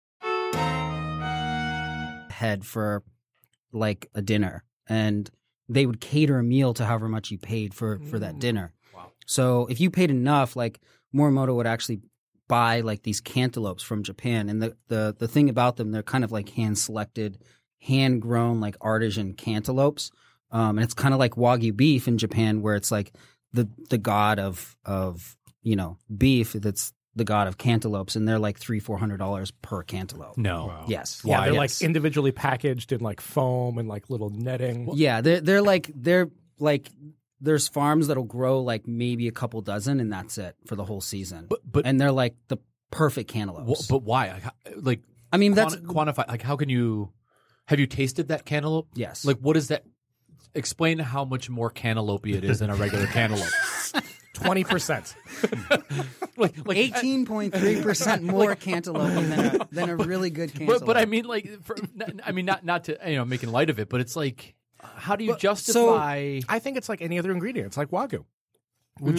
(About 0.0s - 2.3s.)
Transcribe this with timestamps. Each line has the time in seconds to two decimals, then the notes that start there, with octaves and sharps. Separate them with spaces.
0.22 F#4 A4
0.53 D#2 C4 A#5
0.90 D#5
1.19 A#3 F#5